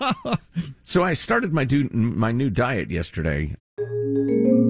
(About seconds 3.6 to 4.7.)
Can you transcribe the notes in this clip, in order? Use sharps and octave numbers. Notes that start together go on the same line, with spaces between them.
A#2 G#4
C#4
G#4
G#3 A#3 A#4
C4 C5
A#2